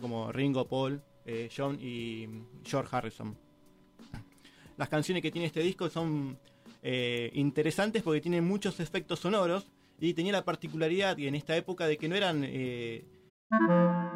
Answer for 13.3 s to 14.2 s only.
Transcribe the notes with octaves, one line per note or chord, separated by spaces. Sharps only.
A3
E4
F3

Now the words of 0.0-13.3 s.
Como Ringo, Paul, eh, John y George Harrison. Las canciones que tiene este disco son eh, interesantes porque tienen muchos efectos sonoros y tenía la particularidad en esta época de que no eran eh,